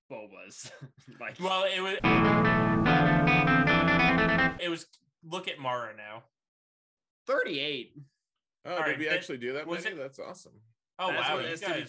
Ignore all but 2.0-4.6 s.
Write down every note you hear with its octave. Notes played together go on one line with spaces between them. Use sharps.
B1 A2 E3 B3
G#3
A3
E2 D3 F3 B3
A3
B3
C4
F2 E3 D4
D4
B3
C4
A3
A3
C4